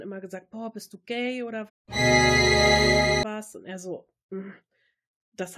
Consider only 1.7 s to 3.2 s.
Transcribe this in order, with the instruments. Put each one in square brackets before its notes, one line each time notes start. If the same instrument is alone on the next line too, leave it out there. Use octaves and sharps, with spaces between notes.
[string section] D2 B2 G#4 D#5 B6 C7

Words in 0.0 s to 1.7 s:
immer gesagt, boah, bist du gay oder